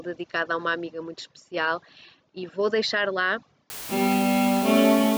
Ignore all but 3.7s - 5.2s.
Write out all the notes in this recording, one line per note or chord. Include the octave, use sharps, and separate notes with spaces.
G3 B3
A3 C#4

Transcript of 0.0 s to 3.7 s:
dedicada a uma amiga muito especial e vou deixar lá.